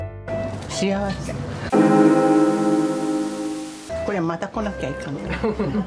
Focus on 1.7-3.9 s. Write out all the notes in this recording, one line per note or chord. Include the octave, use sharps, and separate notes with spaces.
D#3 E3 G#3 C4